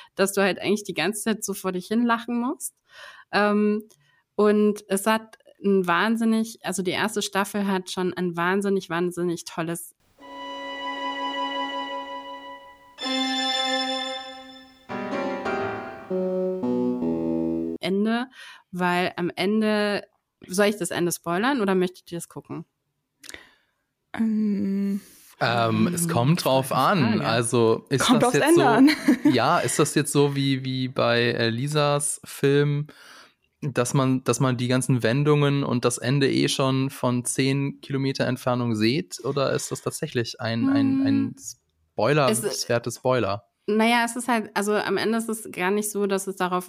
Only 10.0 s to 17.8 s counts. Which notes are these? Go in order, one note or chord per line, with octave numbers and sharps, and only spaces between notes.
C#4 B5
C4 A6
B2 G3 G#3
F3 G3 C4 C#4
E2 F#3 G#3 G4 F6
A1
F#3
B2
E2